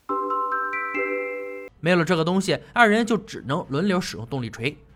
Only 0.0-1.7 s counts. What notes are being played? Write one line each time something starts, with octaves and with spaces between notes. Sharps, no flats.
D4 G4 B4 C6 E6
C6 E6
E6 G6
B6 D7
D4 G4 B4 C7 E7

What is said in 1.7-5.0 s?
没有了这个东西，二人就只能轮流使用动力锤。